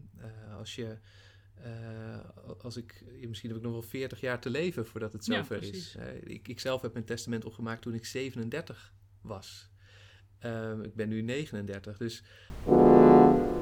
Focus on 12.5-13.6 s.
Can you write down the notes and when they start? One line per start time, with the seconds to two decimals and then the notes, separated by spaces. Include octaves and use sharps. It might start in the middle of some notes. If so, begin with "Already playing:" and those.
12.68 D3 F3 G#3 B3 F4 F#4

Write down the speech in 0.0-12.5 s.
eh, als je. eh, als ik, misschien heb ik nog wel 40 jaar te leven voordat het Ja, zover is. Eh, ik, ik zelf heb mijn testament opgemaakt toen ik 37 was. Ehm, ik ben nu 39, dus